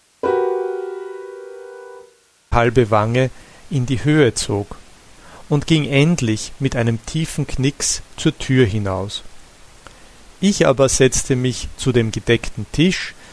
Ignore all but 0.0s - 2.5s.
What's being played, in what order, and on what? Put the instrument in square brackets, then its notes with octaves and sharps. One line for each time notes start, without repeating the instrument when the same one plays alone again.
[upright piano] F#4 G4 A#4 B4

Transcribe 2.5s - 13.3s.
halbe Wange in die Höhe zog und ging endlich mit einem tiefen Knicks zur Tür hinaus. Ich aber setzte mich zu dem gedeckten Tisch,